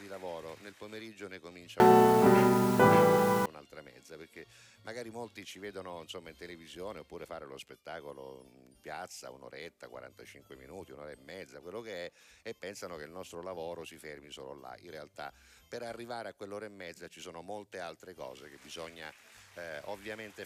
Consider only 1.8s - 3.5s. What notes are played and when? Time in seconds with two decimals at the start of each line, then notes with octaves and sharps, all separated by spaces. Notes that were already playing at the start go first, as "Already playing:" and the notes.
Already playing: B2 F#3 A3 F#5 A5
2.22 B2 G3
2.79 A2 E3 G3 G4 B4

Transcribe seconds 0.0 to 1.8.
di lavoro, nel pomeriggio ne comincia